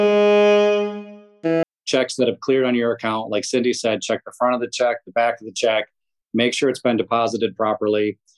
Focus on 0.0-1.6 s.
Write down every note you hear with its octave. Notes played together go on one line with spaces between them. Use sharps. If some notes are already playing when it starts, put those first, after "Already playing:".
Already playing: G#3
E3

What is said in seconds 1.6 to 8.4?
checks that have cleared on your account. Like Cindy said, check the front of the check, the back of the check, make sure it's been deposited properly.